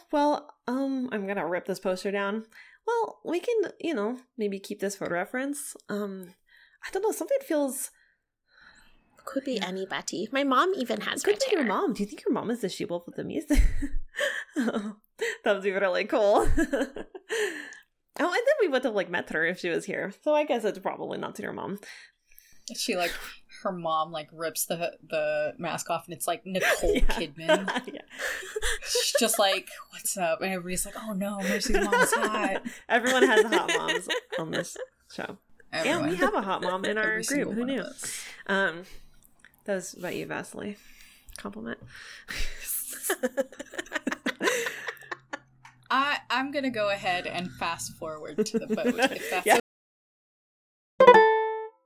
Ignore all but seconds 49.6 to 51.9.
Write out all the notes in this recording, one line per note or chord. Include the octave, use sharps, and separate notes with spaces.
C5
B4
A4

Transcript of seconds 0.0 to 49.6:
Well, um, I'm gonna rip this poster down. Well, we can, you know, maybe keep this for reference. Um, I don't know. Something feels. Could be anybody. My mom even has Could red be hair. your mom. Do you think your mom is the she wolf with the music? oh, that would be really cool. oh, and then we would have like met her if she was here. So I guess it's probably not to your mom. She like her mom like rips the the mask off and it's like Nicole Yeah. Kidman. yeah. She's just like, "What's up?" And everybody's like, "Oh no, Mercy's mom's hot." Everyone has hot moms on this show. Everyone. And we have a hot mom in our Every group. Who one knew? Um, that was about you, Vasily. Compliment. I I'm gonna go ahead and fast forward to the boat if that's Yes.